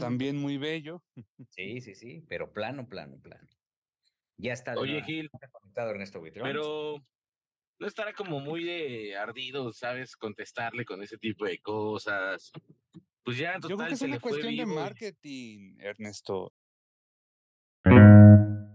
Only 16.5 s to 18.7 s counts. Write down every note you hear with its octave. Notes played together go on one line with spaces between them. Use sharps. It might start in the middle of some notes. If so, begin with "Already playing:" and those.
F#2
B2
G#2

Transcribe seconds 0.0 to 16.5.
También muy bello. Sí, sí, sí, pero plano, plano, plano. Ya está. Oye, Gil. conectado Ernesto Buitrón. Pero no estará como muy de ardido, ¿sabes? Contestarle con ese tipo de cosas. Pues ya en Yo creo total que es una cuestión de marketing, Ernesto.